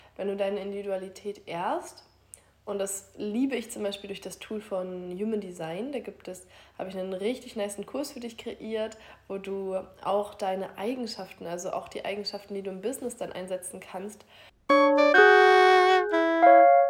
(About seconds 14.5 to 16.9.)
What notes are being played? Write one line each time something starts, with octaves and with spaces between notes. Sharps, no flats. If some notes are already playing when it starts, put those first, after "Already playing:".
D4 C#5 C#6
D5
F#4 G#4 F#6 G6
E4
C#5 F5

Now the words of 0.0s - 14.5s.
Wenn du deine Individualität ehrst Und das liebe ich zum Beispiel durch das Tool von Human Design. Da gibt es, habe ich einen richtig nice Kurs für dich kreiert, wo du auch deine Eigenschaften, also auch die Eigenschaften, die du im Business dann einsetzen kannst,